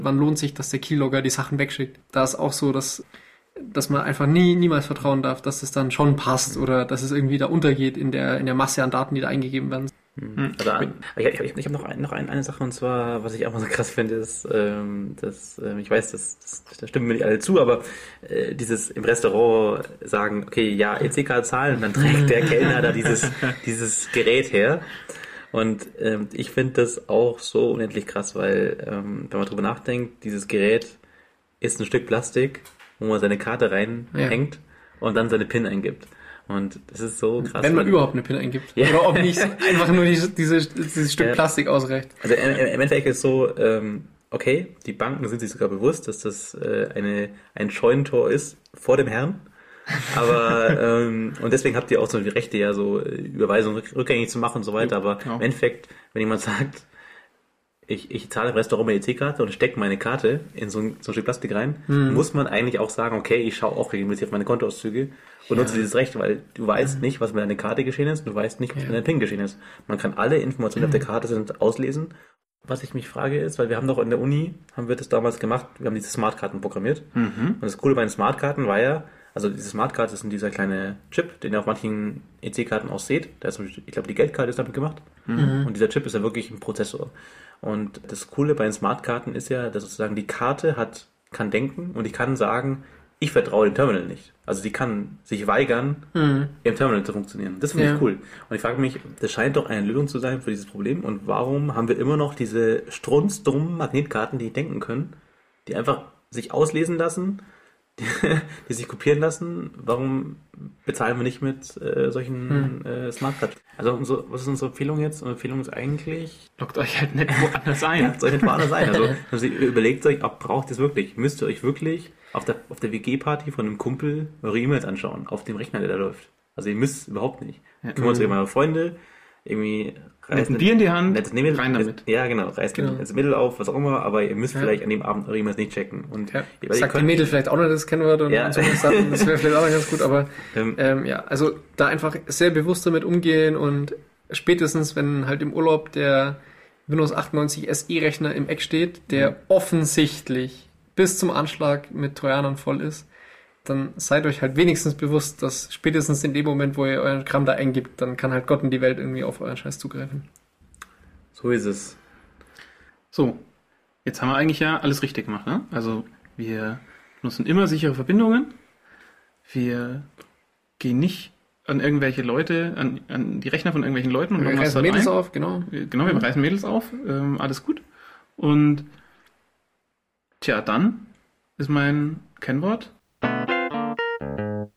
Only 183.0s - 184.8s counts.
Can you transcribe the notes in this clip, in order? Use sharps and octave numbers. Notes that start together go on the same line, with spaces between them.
B2 D3 A3 B3
C4 F4 B4 C5 D#5 F5
D3 A#3
A#4
C#2
G#2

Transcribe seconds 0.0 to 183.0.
Wann lohnt sich, dass der Keylogger die Sachen wegschickt? Da ist auch so, dass, dass man einfach nie, niemals vertrauen darf, dass es dann schon passt oder dass es irgendwie da untergeht in der, in der Masse an Daten, die da eingegeben werden. Also, an- ich ich, ich, habe noch, ein, noch ein, eine Sache und zwar, was ich einfach so krass finde, ist, ähm, dass ähm, ich weiß, das, das, das stimmen mir nicht alle zu, aber äh, dieses im Restaurant sagen, okay, ja, EC-Karte zahlen, und dann trägt der Kellner da dieses, dieses Gerät her. Und ähm, ich finde das auch so unendlich krass, weil ähm, wenn man drüber nachdenkt, dieses Gerät ist ein Stück Plastik, wo man seine Karte reinhängt und dann seine PIN eingibt. Und das ist so krass. Wenn man überhaupt eine PIN eingibt. Ja. Oder ob nicht einfach nur diese, diese, dieses Stück Ja. Plastik ausreicht. Also im, Endeffekt ist so, ähm, okay, die Banken sind sich sogar bewusst, dass das äh, eine, ein Scheunentor ist vor dem Herrn. Aber ähm, und deswegen habt ihr auch so die Rechte, ja, so äh, Überweisungen rück- rückgängig zu machen und so weiter. Aber Genau. im Endeffekt, wenn jemand sagt, ich, ich zahle im Restaurant meine EC-Karte und stecke meine Karte in so ein, so ein Stück Plastik rein, muss man eigentlich auch sagen, okay, ich schaue auch regelmäßig auf meine Kontoauszüge und nutze dieses Recht, weil du weißt nicht, was mit deiner Karte geschehen ist, du weißt nicht, was mit deiner PIN geschehen ist. Man kann alle Informationen, auf der Karte sind, auslesen. Was ich mich frage ist, weil wir haben doch in der Uni, haben wir das damals gemacht, wir haben diese Smartkarten programmiert. Und das Coole bei den Smartkarten war ja, Also diese Smartcard ist dieser kleine Chip, den ihr auf manchen EC-Karten auch seht. Da ist ich glaube, die Geldkarte ist damit gemacht. Und dieser Chip ist ja wirklich ein Prozessor. Und das Coole bei den Smartkarten ist ja, dass sozusagen die Karte hat, kann denken und ich kann sagen, ich vertraue dem Terminal nicht. Also die kann sich weigern, Mhm. im Terminal zu funktionieren. Das finde Ja. ich cool. Und ich frage mich, das scheint doch eine Lösung zu sein für dieses Problem. Und warum haben wir immer noch diese strunzdummen Magnetkarten, die denken können, die einfach sich auslesen lassen, die, die sich kopieren lassen? Warum bezahlen wir nicht mit äh, solchen äh, Smartcards? Also unsere, was ist unsere Empfehlung jetzt? Unsere Empfehlung ist eigentlich, Lockt euch halt nicht woanders ein. ja, soll nicht woanders sein. Also, also überlegt euch, ob braucht ihr es wirklich? Müsst ihr euch wirklich auf der, auf der WG-Party von einem Kumpel eure E-Mails anschauen, auf dem Rechner, der da läuft? Also ihr müsst überhaupt nicht. Ja. Kümmert euch um eure Freunde, irgendwie Nehmt ein Bier in die Hand, nettes Nebel, rein damit. Ja, genau, reißt Genau. das Mittel auf, was auch immer, aber ihr müsst Ja. vielleicht an dem Abend E-Mails nicht checken. Und Ja. ihr Sagt die könnt, Mädel vielleicht auch noch das Kennwort und, Ja. und so was dann, das wäre vielleicht auch noch ganz gut, aber ähm, ähm, ja, also da einfach sehr bewusst damit umgehen und spätestens, wenn halt im Urlaub der Windows 98 SE-Rechner im Eck steht, der Mhm. offensichtlich bis zum Anschlag mit Trojanern voll ist, dann seid euch halt wenigstens bewusst, dass spätestens in dem Moment, wo ihr euren Kram da eingibt, dann kann halt Gott und die Welt irgendwie auf euren Scheiß zugreifen. so ist es. So, jetzt haben wir eigentlich ja alles richtig gemacht. Ne? Also wir nutzen immer sichere Verbindungen. Wir gehen nicht an irgendwelche Leute, an, an die Rechner von irgendwelchen Leuten und Wir reißen Mädels ein. auf, genau. Genau, wir reißen Mädels auf. Ähm, alles gut. Und tja, dann ist mein Kennwort.